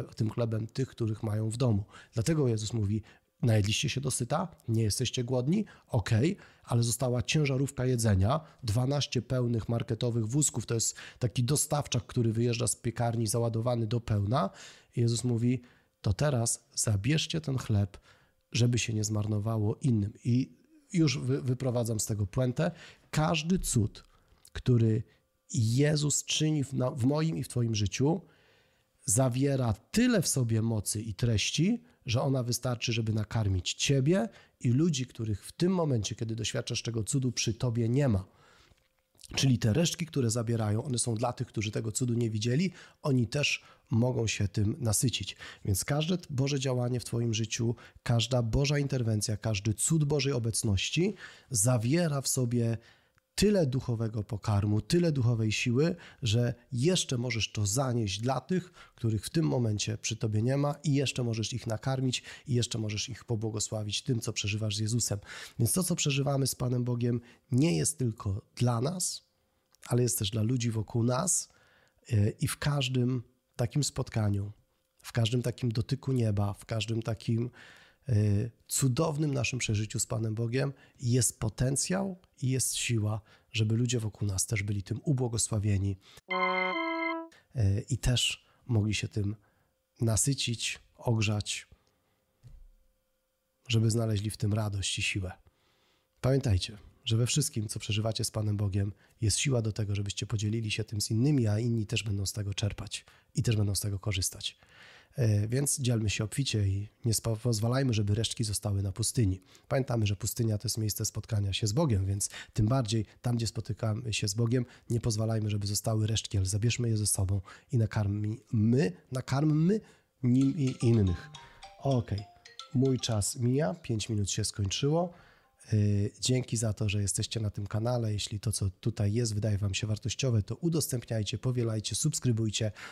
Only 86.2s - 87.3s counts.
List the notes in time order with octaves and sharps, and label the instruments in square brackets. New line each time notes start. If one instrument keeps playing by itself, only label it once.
[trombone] F#3 [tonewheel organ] C6
[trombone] E4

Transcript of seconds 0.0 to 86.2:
tym chlebem tych, których mają w domu. Dlatego Jezus mówi, najedliście się dosyta, nie jesteście głodni, ok, ale została ciężarówka jedzenia, 12 pełnych marketowych wózków, to jest taki dostawczak, który wyjeżdża z piekarni załadowany do pełna. Jezus mówi, to teraz zabierzcie ten chleb, żeby się nie zmarnowało innym. I już wyprowadzam z tego puentę. Każdy cud, który Jezus czyni w, w moim i w Twoim życiu, zawiera tyle w sobie mocy i treści, że ona wystarczy, żeby nakarmić ciebie i ludzi, których w tym momencie, kiedy doświadczasz tego cudu, przy tobie nie ma. Czyli te resztki, które zabierają, one są dla tych, którzy tego cudu nie widzieli, oni też mogą się tym nasycić. Więc każde Boże działanie w Twoim życiu, każda Boża interwencja, każdy cud Bożej obecności zawiera w sobie tyle duchowego pokarmu, tyle duchowej siły, że jeszcze możesz to zanieść dla tych, których w tym momencie przy tobie nie ma, i jeszcze możesz ich nakarmić, i jeszcze możesz ich pobłogosławić tym, co przeżywasz z Jezusem. Więc to, co przeżywamy z Panem Bogiem, nie jest tylko dla nas, ale jest też dla ludzi wokół nas e, i w każdym takim spotkaniu, w każdym takim dotyku nieba, w każdym takim cudownym naszym przeżyciu z Panem Bogiem jest potencjał i jest siła, żeby ludzie wokół nas też byli tym ubłogosławieni